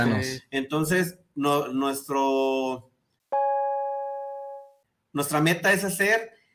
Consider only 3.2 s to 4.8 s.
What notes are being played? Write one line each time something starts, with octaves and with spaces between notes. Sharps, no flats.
C#5 G#5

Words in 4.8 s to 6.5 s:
nuestra meta es hacer